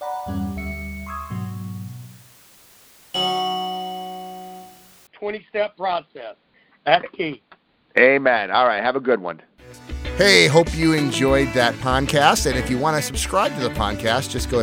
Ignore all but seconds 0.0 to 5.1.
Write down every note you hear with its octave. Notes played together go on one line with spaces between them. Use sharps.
D5 F#5 A#5 B5
E2 G2 G3 C#4 F#5
D2 G3 E5 C#7
C6 C#6 D#6 E6 G#6
G#2 B2 F#3
F#3 C#4 D#4 F#7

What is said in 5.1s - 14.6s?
20-step process. That's key. Amen. All right, have a good one. Hey, hope you enjoyed that podcast. And if you want to subscribe to the podcast, just go